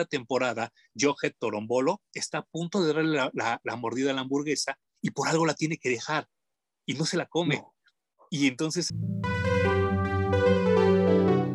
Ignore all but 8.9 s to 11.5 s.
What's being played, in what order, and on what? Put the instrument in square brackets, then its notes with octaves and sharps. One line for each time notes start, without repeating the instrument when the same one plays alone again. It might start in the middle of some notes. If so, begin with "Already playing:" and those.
Already playing: [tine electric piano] A2 E3
G3
[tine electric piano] F#2 [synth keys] B4
[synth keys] B4
[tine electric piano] F#2 [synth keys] C5
[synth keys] B4
[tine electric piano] G2 [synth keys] G4
[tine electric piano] G3
[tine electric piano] G2 [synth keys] G4
[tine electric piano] G2
[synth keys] B4
[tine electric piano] F#3 [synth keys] C5
[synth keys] B4
[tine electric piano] G2 [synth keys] A4
[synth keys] G4
[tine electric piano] F#3
[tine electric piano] D4 [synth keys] E4
[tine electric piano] C3 [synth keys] F#4